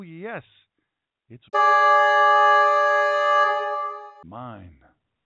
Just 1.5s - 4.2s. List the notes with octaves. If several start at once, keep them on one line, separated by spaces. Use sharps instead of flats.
G#4 D5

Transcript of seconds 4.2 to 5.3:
mine.